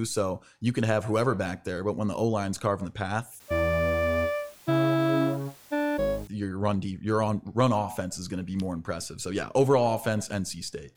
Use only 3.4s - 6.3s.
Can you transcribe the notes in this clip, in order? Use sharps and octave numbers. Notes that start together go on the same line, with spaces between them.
E2 D5
C#3 E4
D4
G#1 C#5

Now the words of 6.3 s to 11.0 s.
your run deep, your on run offense is going to be more impressive. So yeah, overall offense, NC State.